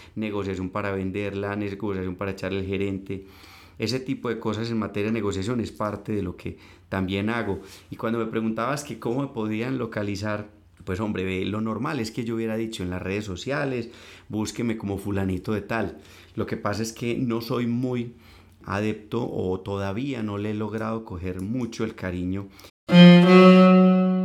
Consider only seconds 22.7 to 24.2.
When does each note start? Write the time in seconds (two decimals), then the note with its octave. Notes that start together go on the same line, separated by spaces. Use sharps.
22.90 F3
23.26 F#3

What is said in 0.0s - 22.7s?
negociación para venderla, negociación para echarle el gerente. Ese tipo de cosas en materia de negociación es parte de lo que también hago. Y cuando me preguntabas que cómo me podían localizar, pues hombre, lo normal es que yo hubiera dicho en las redes sociales, búsqueme como fulanito de tal. Lo que pasa es que no soy muy adepto o todavía no le he logrado coger mucho el cariño